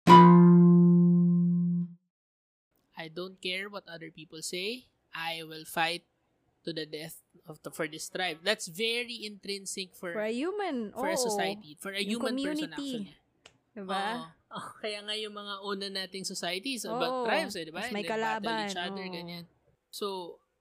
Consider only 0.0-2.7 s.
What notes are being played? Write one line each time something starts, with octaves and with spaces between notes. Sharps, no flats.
F3 F4 B5